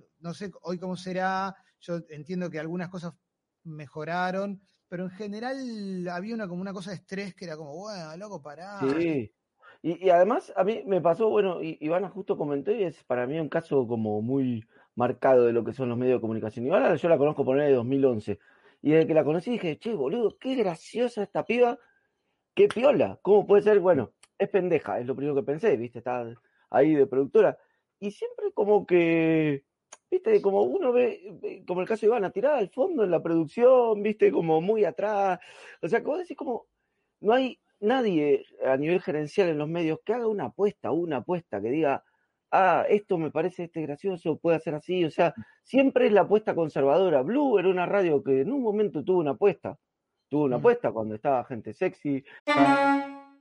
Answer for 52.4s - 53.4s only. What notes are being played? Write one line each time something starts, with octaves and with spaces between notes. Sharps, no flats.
D4
C#3
C#4